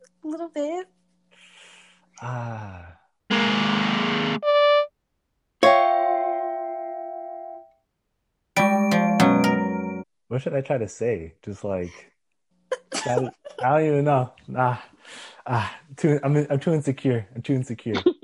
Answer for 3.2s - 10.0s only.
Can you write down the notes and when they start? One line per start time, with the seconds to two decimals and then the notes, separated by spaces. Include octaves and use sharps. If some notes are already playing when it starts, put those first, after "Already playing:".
3.31 G#3 A#3
4.44 D5
5.63 F4 C#5 E5 G5
8.56 G3 G#3 D7
8.91 F3
9.20 F#2 B2 F#3
9.44 A#4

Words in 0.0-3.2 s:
little bit. Ah,